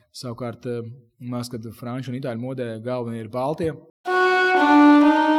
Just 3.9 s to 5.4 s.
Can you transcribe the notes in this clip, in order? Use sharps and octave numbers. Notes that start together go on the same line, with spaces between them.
F#4
D4
D#4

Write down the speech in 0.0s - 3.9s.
Savukārt, mēs, kad franču un itāļu modē galvenie ir baltie.